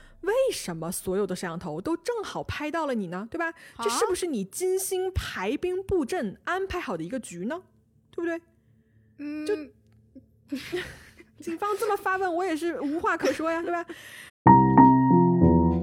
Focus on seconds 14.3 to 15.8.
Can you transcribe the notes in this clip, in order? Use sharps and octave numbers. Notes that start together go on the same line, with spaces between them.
C2 A#5
C3 A#5
F3
E2